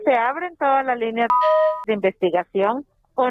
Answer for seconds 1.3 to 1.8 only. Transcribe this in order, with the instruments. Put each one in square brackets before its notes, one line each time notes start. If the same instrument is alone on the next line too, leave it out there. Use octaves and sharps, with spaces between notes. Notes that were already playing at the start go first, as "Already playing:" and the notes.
Already playing: [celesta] B5 D#6
[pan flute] D#5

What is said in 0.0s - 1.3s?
se abren todas las líneas